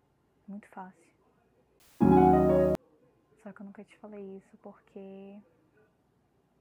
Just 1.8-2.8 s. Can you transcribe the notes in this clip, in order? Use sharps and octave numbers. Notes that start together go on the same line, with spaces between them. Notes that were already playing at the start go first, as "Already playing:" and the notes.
D#2 C#3 F#3 C#4 G#5
G#5
F#5
D#5
C#5
D#5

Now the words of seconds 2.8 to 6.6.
Só que eu nunca te falei isso porque